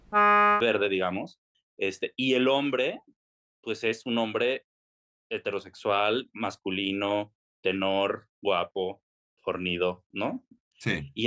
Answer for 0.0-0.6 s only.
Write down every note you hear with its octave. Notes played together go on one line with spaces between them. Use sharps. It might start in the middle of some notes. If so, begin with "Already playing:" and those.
G#3